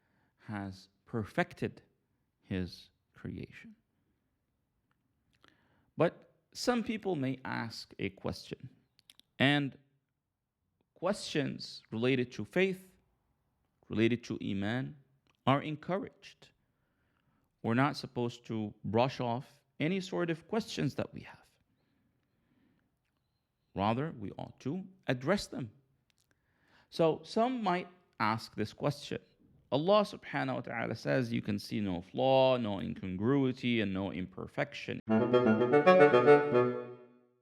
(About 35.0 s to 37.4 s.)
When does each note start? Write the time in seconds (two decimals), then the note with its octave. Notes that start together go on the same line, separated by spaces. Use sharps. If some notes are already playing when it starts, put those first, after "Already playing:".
35.09 A2
35.19 B2
35.33 B2
35.46 A2
35.59 B2
35.72 D3
35.86 F#3
36.00 D3
36.13 B2
36.26 D3
36.53 B2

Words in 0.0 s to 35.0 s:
has perfected His creation. But some people may ask a question, and questions related to faith, related to Iman, are encouraged. We're not supposed to brush off any sort of questions that we have. Rather, we ought to address them. So, some might ask this question Allah subhanahu wa ta'ala says you can see no flaw, no incongruity, and no imperfection